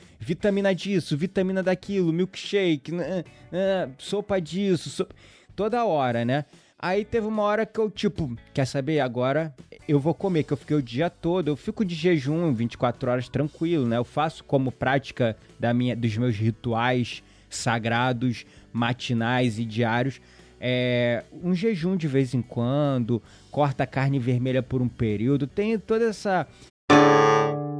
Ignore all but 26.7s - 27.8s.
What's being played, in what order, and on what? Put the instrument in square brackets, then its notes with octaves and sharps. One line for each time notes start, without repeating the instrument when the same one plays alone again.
[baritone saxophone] A2 [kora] D3 [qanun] G#4 D5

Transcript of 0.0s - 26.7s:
vitamina disso, vitamina daquilo, milkshake, né, né, sopa disso, sopa... toda hora, né? Aí teve uma hora que eu, tipo, quer saber? Agora eu vou comer, que eu fiquei o dia todo, eu fico de jejum 24 horas tranquilo, né? Eu faço como prática da minha, dos meus rituais sagrados, matinais e diários é, um jejum de vez em quando, corta a carne vermelha por um período, tem toda essa